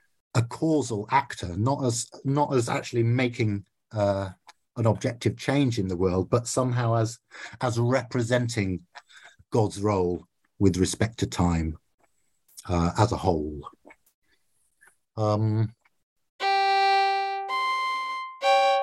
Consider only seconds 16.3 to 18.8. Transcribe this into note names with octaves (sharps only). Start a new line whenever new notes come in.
G4
C6
C#5 G5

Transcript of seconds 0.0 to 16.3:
a causal actor, not as not as actually making uh, an objective change in the world, but somehow as as representing God's role with respect to time uh, as a whole. Um,